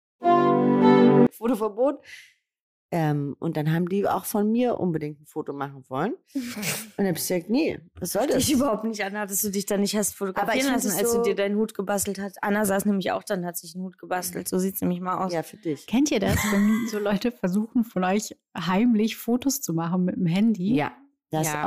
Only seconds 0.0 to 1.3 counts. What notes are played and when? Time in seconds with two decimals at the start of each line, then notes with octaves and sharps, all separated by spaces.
0.24 D3 G3 B3 F4
0.81 A4